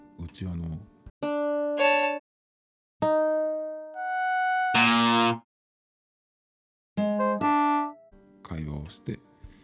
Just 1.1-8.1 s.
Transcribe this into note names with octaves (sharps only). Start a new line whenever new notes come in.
D4
C#5 A5
D#4
F#5
A#2
G#3
C5
D4 E5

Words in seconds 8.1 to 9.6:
会話をして、